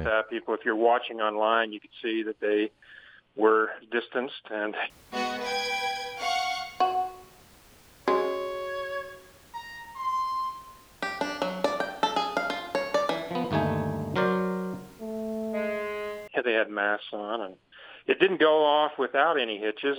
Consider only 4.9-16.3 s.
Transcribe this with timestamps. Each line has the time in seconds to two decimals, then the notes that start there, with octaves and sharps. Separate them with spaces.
5.12 G#3 B3 F#4 D#5 F#5
5.42 B4 G5 G#6
6.19 F5 F#5 C#6 F#6
6.80 F#4
8.08 G#3 F#4 C#5
9.55 A#5
9.97 C6
11.02 G4
11.21 D4
11.42 F#3
11.64 D5
11.80 G5
12.03 A4
12.16 G#4
12.37 F5
12.50 F4
12.75 C#5
12.94 D5
13.09 E3
13.31 F3 B3
13.51 G1 D#2 A3 D#4 G#5
14.16 F#3 A#4 C5 D5
15.00 A3
15.54 G#3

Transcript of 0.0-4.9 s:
of the staff people. If you're watching online, you could see that they were distanced and